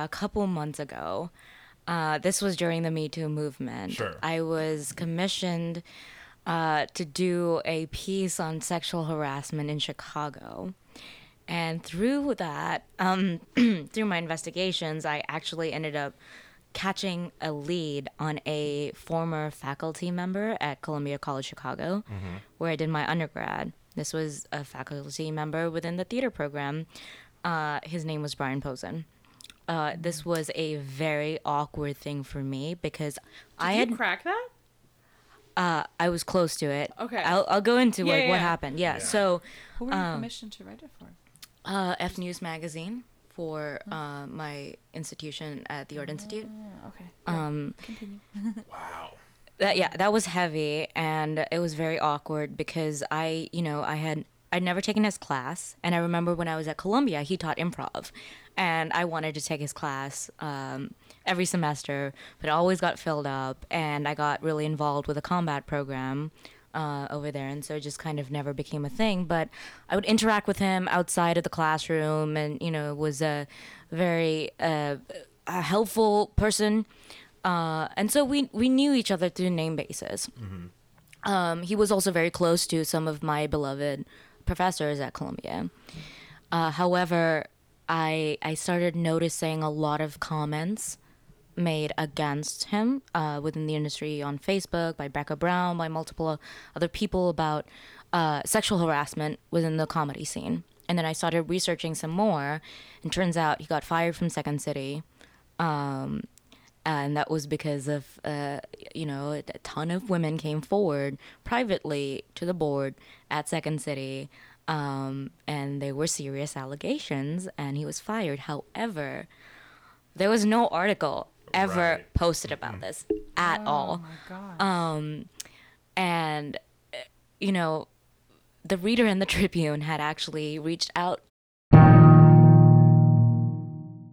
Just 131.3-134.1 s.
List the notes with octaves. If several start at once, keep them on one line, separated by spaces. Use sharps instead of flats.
A#2 D#3 F3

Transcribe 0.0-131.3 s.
a couple months ago, uh, this was during the Me Too movement. Sure. I was commissioned uh, to do a piece on sexual harassment in Chicago. And through that, um, through my investigations, I actually ended up catching a lead on a former faculty member at Columbia College Chicago, where I did my undergrad. This was a faculty member within the theater program. Uh, his name was Brian Posen. Uh, this was a very awkward thing for me because I had you crack that? uh, I was close to it. Okay. I'll, I'll go into Yeah, like yeah, what happened. Yeah. Yeah. So Who were you Um, commissioned to write it for? uh, F News magazine for uh, my institution at the Art Institute. Yeah, okay. Um, Continue. wow that yeah, that was heavy and it was very awkward because I, you know, I had I'd never taken his class, and I remember when I was at Columbia, he taught improv, and I wanted to take his class um, every semester, but it always got filled up, and I got really involved with a combat program uh, over there, and so it just kind of never became a thing. But I would interact with him outside of the classroom, and you know, was a very uh, a helpful person. Uh, and so we we knew each other through name basis. Um, he was also very close to some of my beloved professors at Columbia. Uh, however, I I started noticing a lot of comments made against him uh, within the industry on Facebook by Becca Brown, by multiple other people about uh, sexual harassment within the comedy scene. And then I started researching some more, and turns out he got fired from Second City. Um, and that was because of uh, you know a ton of women came forward privately to the board at Second City, um, and they were serious allegations, and he was fired. However, there was no article ever Right. posted about this at oh all my gosh. um, and uh, you know the reader and the tribune had actually reached out